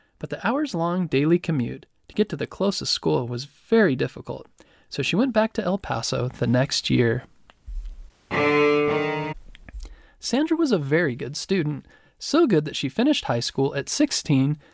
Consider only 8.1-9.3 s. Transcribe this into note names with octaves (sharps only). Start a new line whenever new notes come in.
D3
D#3